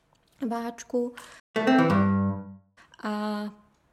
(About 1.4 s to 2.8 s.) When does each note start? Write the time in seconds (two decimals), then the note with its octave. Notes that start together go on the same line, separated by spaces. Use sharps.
1.56 A3
1.67 C4
1.78 E3
1.90 G2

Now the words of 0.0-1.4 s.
váčku